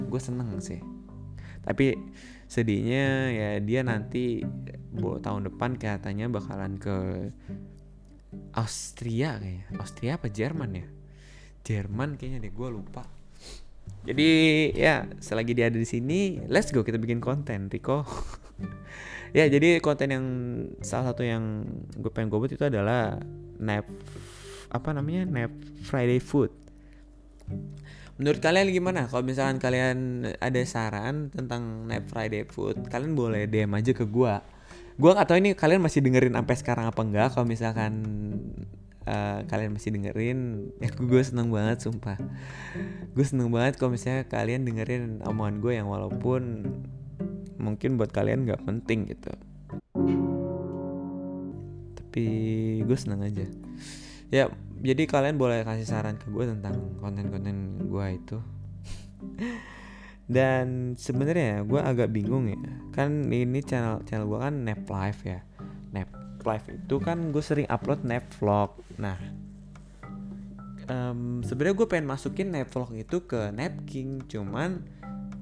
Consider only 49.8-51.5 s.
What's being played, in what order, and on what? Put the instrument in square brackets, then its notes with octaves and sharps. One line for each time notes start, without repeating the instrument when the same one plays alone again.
[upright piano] F#2 C#3 F3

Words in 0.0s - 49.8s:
Gue seneng sih. Tapi sedihnya ya dia nanti buat tahun depan katanya bakalan ke Austria kayaknya. Austria apa Jerman ya? Jerman kayaknya deh gue lupa jadi ya selagi dia ada di sini let's go kita bikin konten Rico ya jadi konten yang salah satu yang gue pengen gue buat itu adalah nap apa namanya nap Friday food. Menurut kalian gimana? Kalau misalkan kalian ada saran tentang Night Friday Food kalian boleh DM aja ke gua. Gua nggak tahu ini kalian masih dengerin sampai sekarang apa enggak. Kalau misalkan uh, kalian masih dengerin. Ya gue seneng banget sumpah. Gue seneng banget kalau misalnya kalian dengerin omongan gue yang walaupun mungkin buat kalian nggak penting gitu.